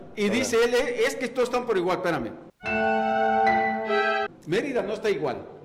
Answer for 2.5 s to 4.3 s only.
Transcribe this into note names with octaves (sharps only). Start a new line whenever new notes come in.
A3 F#5 G5 E7
B6
G#4 E5 G5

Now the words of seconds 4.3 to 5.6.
Mérida no está igual.